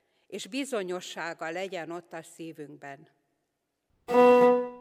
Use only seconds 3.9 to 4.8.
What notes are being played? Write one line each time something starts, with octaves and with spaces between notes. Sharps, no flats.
B3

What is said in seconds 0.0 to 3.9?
és bizonyossága legyen ott a szívünkben.